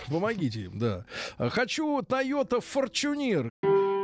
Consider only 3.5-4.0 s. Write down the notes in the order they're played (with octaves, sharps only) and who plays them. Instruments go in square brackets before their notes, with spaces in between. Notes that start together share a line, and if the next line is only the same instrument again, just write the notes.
[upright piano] G3